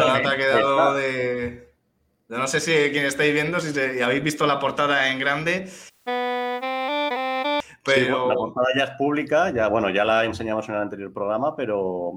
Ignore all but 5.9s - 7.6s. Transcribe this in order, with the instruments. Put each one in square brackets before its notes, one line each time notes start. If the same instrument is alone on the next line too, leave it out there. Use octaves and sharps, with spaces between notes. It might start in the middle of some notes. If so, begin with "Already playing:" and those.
[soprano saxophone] B3
C4
D4
B3
C4
D4